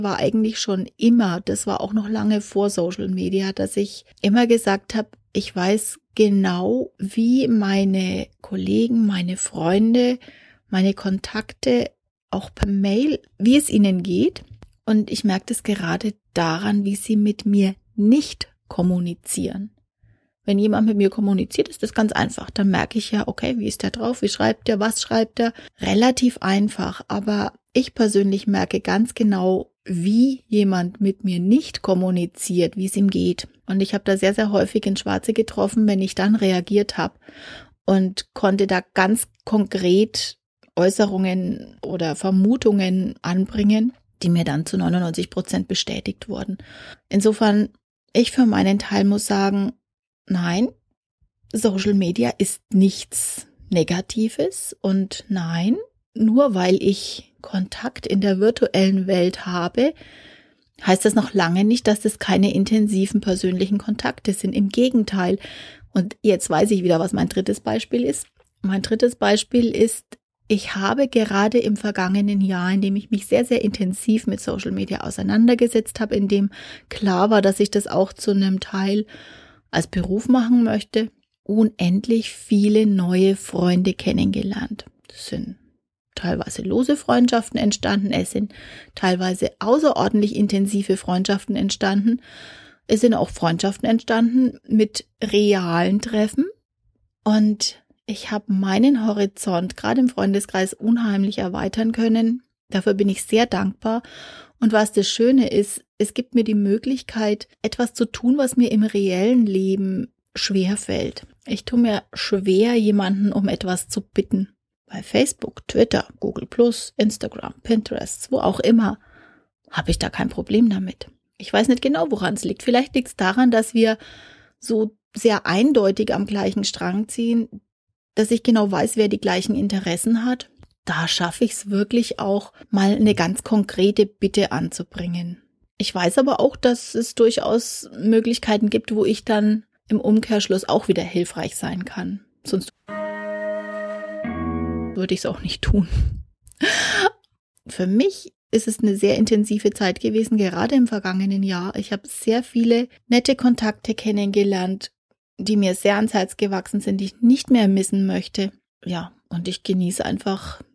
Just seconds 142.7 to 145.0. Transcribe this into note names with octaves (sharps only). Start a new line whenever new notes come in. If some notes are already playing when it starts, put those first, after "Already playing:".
G#3 D#4 D#5
E2 A#3 F#5 C#6